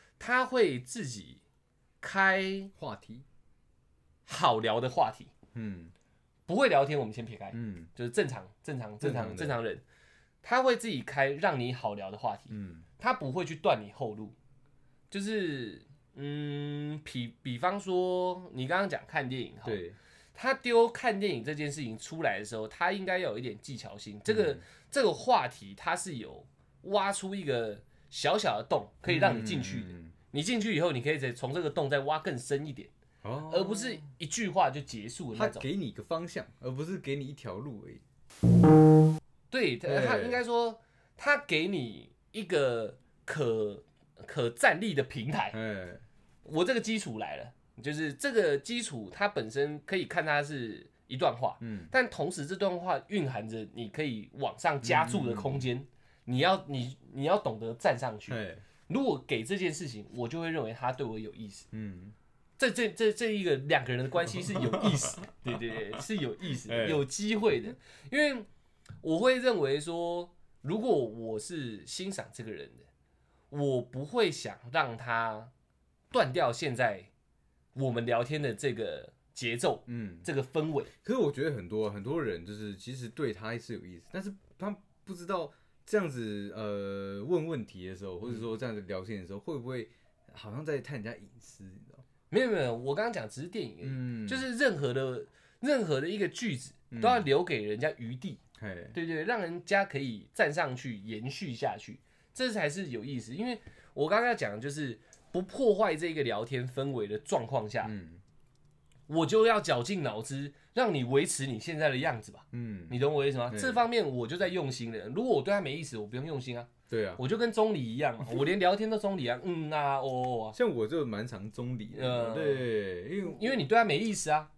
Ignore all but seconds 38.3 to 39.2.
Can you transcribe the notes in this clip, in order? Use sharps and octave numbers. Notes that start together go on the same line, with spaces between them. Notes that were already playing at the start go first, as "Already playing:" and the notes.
A#1
D#3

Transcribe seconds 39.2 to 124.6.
对，他对他应该说，他给你一个可可站立的平台。哎，我这个基础来了，就是这个基础，它本身可以看它是一段话，嗯，但同时这段话蕴含着你可以往上加注的空间，你要你你要懂得站上去。哎，如果给这件事情，我就会认为他对我有意思。嗯，这这这这一个两个人的关系是有意思的， 对对对，是有意思的，哎有机会的。因为我会认为说，如果我是欣赏这个人的，我不会想让他断掉现在我们聊天的这个节奏、嗯，这个氛围。可是我觉得很多很多人就是其实对他是有意思，但是他不知道这样子呃问问题的时候，或者说这样子聊天的时候，会不会好像在探人家隐私，你知道吗？没有没有，我刚刚讲只是电影而已，嗯，就是任何的任何的一个句子都要留给人家余地。哎，对对，让人家可以站上去延续下去，这才是有意思。因为我刚刚要讲的就是不破坏这个聊天氛围的状况下，嗯我就要绞尽脑汁让你维持你现在的样子吧。嗯，你懂我意思吗？对这方面我就在用心了。如果我对他没意思，我不用用心啊，对啊，我就跟钟离一样嘛， 我连聊天都钟离啊，嗯啊，哦哦啊，像我就蛮常中离的，嗯对，因为因为你对他没意思啊。